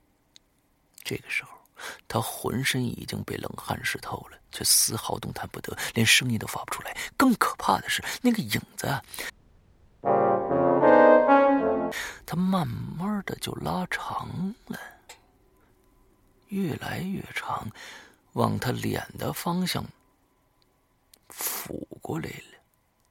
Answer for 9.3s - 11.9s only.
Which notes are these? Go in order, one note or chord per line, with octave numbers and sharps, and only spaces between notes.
A#2 C#3 G3 A#3 G4 C5
F2 C#3
B3 D4 D#4 G#4 A4 C5
C#4
F2 A3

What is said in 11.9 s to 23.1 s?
它慢慢的就拉长了，越来越长，往他脸的方向俯过来了。